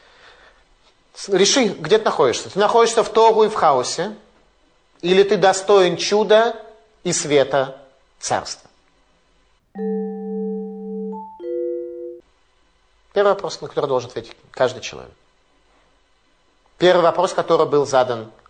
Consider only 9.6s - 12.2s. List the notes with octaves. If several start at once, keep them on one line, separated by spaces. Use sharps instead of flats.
G3 A4
A5
F4 B4